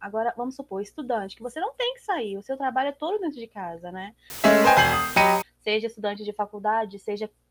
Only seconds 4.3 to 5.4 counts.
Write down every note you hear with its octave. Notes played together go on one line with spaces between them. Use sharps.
G#3 A3 C#4 G#4 E5
B4 C5 D#5 G5 G#5 C6
E1 G#5 G6 C7 F#7
D#6
F#3 G4 D#5 B5 C#7 D#7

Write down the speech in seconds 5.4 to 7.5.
Seja estudante de faculdade, seja